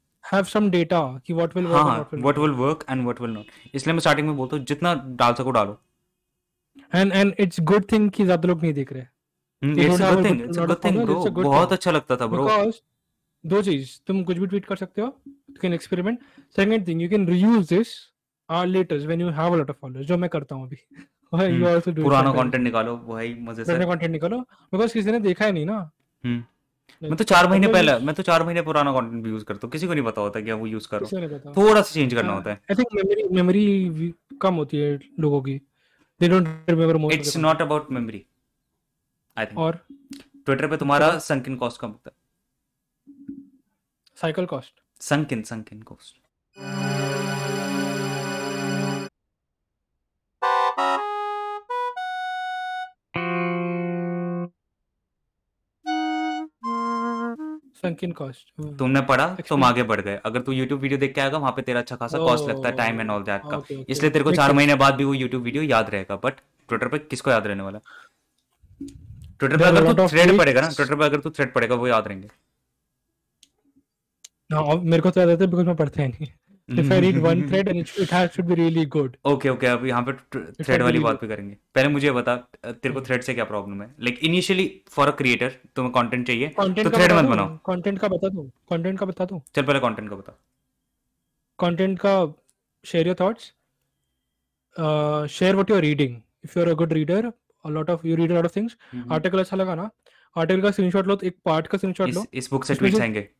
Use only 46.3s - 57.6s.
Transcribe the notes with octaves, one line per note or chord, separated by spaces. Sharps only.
C#3 G3 F#6 D#7
G4 B4 C5 F#5 A5
C#4 F#4 E5 A#5 B5 D#6
G#4
B4
F#5
F3 F#4
D#4 F#5
A#3 C6
D#4